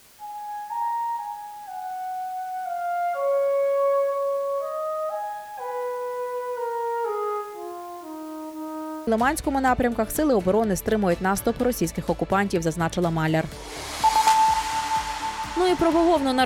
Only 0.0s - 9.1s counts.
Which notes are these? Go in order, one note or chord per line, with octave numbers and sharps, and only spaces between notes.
G#5
A#5
G#5
F#5
F5
C#5
C#5
D#5
G#5
B4
A#4
G#4
F4
D#4
D#4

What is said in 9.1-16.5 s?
Лиманському напрямках сили оборони стримують наступ російських окупантів, зазначила Маляр. Ну і про бавовну на